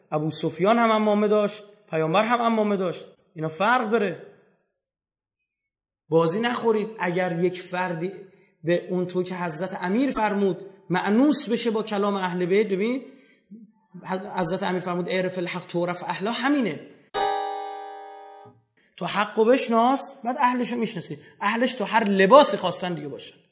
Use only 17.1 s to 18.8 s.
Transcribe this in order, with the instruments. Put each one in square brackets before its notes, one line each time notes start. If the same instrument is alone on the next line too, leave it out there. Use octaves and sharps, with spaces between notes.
[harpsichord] D#4 G4 G#4 B4 D5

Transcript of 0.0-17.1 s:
ابو سفیان هم امامه داشت پیامبر هم امامه داشت. اینا فرق داره. بازی نخورید اگر یک فردی به اون تو که حضرت امیر فرمود معنوس بشه با کلام اهل بیت. ببین حضرت امیر فرمود اعرف الحق تعرف اهلا همینه.